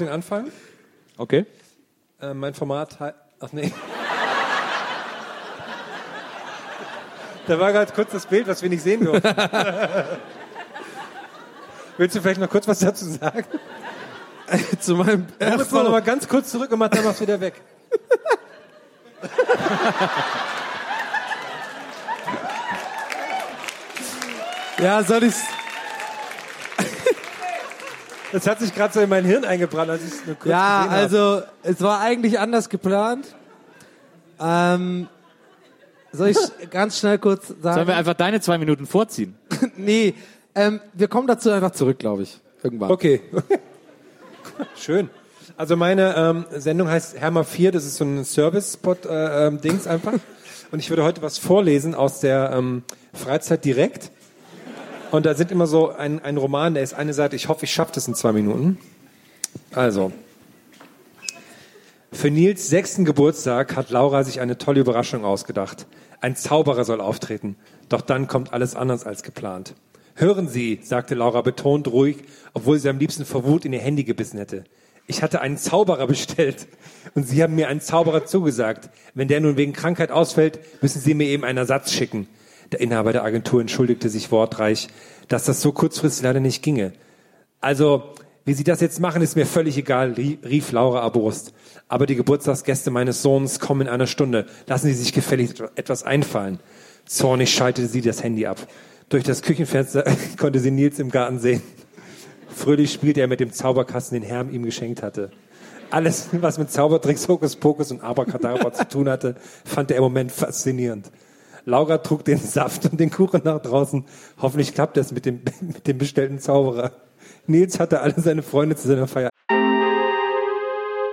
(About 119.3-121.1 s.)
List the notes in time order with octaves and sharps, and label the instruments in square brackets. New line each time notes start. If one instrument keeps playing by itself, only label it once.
[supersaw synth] A3 C4 [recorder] G4 [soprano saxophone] A#5
[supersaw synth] G#4 C5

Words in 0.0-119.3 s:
den Anfang. Okay? Äh, mein Format heißt. Ach nee. Da war gerade kurz das Bild, was wir nicht sehen durften. Willst du vielleicht noch kurz was dazu sagen? Zu meinem mal noch mal ganz kurz zurück und mach dann was wieder weg. Ja, soll ich's? Das hat sich gerade so in mein Hirn eingebrannt, als ich es nur kurz Ja, also es war eigentlich anders geplant. Ähm, soll ich ganz schnell kurz Sollen sagen? wir einfach deine zwei Minuten vorziehen? nee, ähm, wir kommen dazu einfach zurück, glaube ich. Irgendwann. Okay. Schön. Also meine ähm, Sendung heißt Herma 4, das ist so ein Service-Spot-Dings äh, ähm, Dings einfach. Und ich würde heute was vorlesen aus der ähm, Freizeit direkt. Und da sind immer so ein, ein Roman, der ist eine Seite, ich hoffe, ich schaffe das in zwei Minuten. Also. Für Nils sechsten Geburtstag hat Laura sich eine tolle Überraschung ausgedacht. Ein Zauberer soll auftreten. Doch dann kommt alles anders als geplant. Hören Sie, sagte Laura betont ruhig, obwohl sie am liebsten vor Wut in ihr Handy gebissen hätte. Ich hatte einen Zauberer bestellt und Sie haben mir einen Zauberer zugesagt. Wenn der nun wegen Krankheit ausfällt, müssen Sie mir eben einen Ersatz schicken. Der Inhaber der Agentur entschuldigte sich wortreich, dass das so kurzfristig leider nicht ginge. Also, wie Sie das jetzt machen, ist mir völlig egal, rie- rief Laura erbost. Aber die Geburtstagsgäste meines Sohnes kommen in einer Stunde. Lassen Sie sich gefälligst etwas einfallen. Zornig schaltete sie das Handy ab. Durch das Küchenfenster konnte sie Nils im Garten sehen. Fröhlich spielte er mit dem Zauberkasten, den Herm ihm geschenkt hatte. Alles, was mit Zaubertricks, Hokuspokus und Abracadabra zu tun hatte, fand er im Moment faszinierend. Laura trug den Saft und den Kuchen nach draußen. Hoffentlich klappt es mit dem, mit dem bestellten Zauberer. Nils hatte alle seine Freunde zu seiner Feier